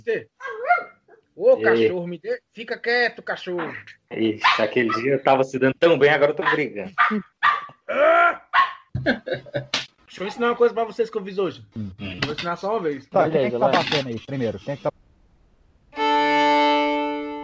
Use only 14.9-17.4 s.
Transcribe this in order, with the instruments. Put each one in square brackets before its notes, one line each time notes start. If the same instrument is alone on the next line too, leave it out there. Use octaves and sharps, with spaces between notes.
[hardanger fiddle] D4 A4